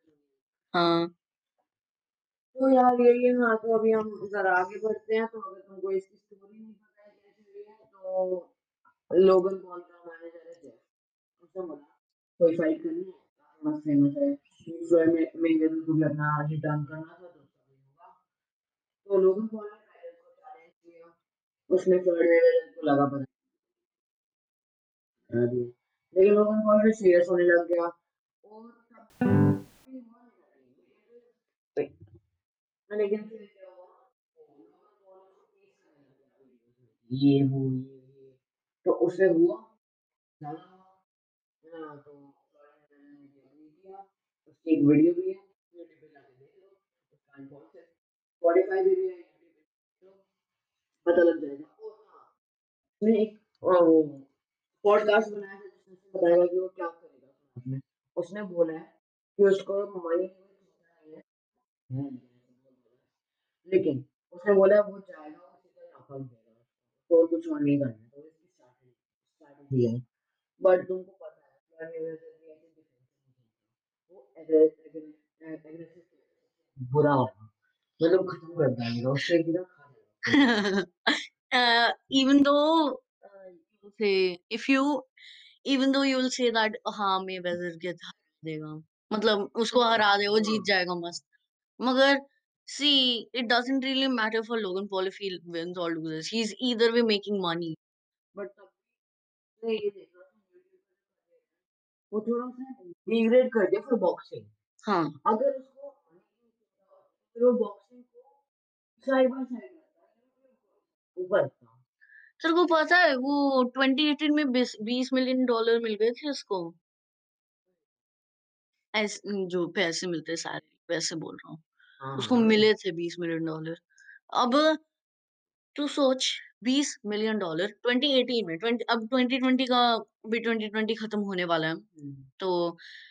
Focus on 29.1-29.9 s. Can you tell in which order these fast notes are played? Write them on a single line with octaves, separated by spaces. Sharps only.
B3 G3 G#2 D3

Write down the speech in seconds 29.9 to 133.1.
भी हुआ नहीं। लेकिन फिर को लग ये वो ये ये। तो उससे हुआ? ज़्यादा हुआ हाँ तो उसकी एक वीडियो भी है। है। पता लग जाएगा। और हाँ उसने एक पॉडकास्ट बनाया था जिसमें उसने बताया कि वो क्या करेगा में उसने बोला है कि उसको मनी नहीं है। है, लेकिन उसने बोला वो जाएगा वो सीधा नॉकआउट देगा। उसको और कुछ और नहीं करना है तो इसकी स्ट्रैटेजी है। बट तुमको पता है वो एग्रेसिव बुरा मतलब खत्म कर देगा उससे एकदम uh, even though uh, you say if you even though you will say that हाँ Mayweather के हरा देगा मतलब उसको हरा दे वो जीत हाँ जाएगा मस्त मगर see it doesn't really matter for Logan Paul if he wins or loses he's either way making money हैं वो थोड़ा सा डिग्रेड कर दिया फिर बॉक्सिंग हाँ अगर उसको तो वो बॉक्सिंग को साइड बाय साइड है ऊपर था। तेरे को पता है वो 2018 में 20 मिलियन डॉलर मिल गए थे उसको। ऐसे जो पैसे मिलते सारे पैसे बोल रहा हूँ। हाँ उसको हाँ। मिले थे 20 मिलियन डॉलर अब तू सोच 20 मिलियन डॉलर 2018 में 20 अब 2020 का भी 2020 खत्म होने वाला है। हम्म, तो